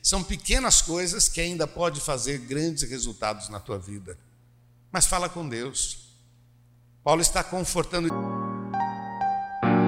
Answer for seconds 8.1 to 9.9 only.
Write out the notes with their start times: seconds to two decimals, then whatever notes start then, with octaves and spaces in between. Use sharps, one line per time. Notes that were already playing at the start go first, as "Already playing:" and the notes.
Already playing: A#2 G3 C#4 C#6
8.74 G5
8.80 A#5
9.21 G5
9.63 A#2 F#3 A#3 D4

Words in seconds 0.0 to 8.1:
são pequenas coisas que ainda pode fazer grandes resultados na tua vida. Mas fala com Deus. Paulo está confortando,